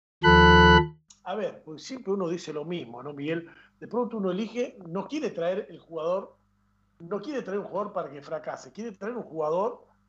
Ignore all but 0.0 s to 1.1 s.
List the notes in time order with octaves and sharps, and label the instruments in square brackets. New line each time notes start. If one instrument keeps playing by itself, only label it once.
[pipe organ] D#2 F3 A4 B5 F#6